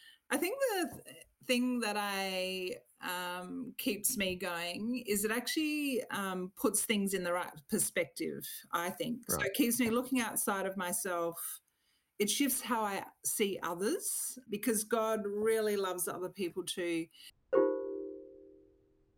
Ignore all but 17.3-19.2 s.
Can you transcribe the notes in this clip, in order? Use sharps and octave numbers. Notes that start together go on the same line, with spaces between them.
D#4 F4 G4 A#4 C5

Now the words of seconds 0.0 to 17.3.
I think the thing that I um, keeps me going is it actually um, puts things in the right perspective, I think. Right. So it keeps me looking outside of myself. It shifts how I see others because God really loves other people too.